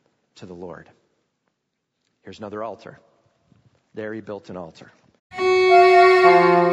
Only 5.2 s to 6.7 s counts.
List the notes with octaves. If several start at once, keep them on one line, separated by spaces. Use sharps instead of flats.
F#4
F5
F3